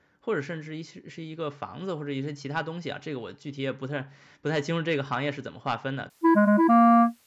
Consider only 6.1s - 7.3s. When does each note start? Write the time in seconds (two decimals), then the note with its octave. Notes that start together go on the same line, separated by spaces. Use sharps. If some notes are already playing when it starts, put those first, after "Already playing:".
6.24 E4
6.35 G#3
6.46 G#3
6.58 E4
6.69 A#3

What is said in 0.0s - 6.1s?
或者甚至一些是一个房子或者一些其他东西啊。这个我具体也不太不太清楚这个行业是怎么划分的。